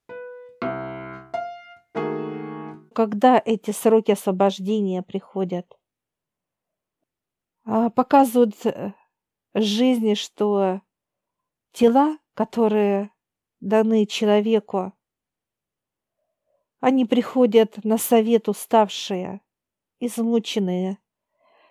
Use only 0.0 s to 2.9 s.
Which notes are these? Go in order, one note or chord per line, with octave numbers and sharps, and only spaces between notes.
B4
C2
F5
D#3 A3 A#3 F#4 G#4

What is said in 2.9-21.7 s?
когда эти сроки освобождения приходят? А показывают э, жизни, что тела, которые даны человеку, они приходят на совет уставшие, измученные.